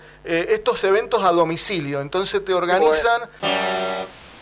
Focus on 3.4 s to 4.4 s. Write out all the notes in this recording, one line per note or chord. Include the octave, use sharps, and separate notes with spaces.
F#2 F#3 G3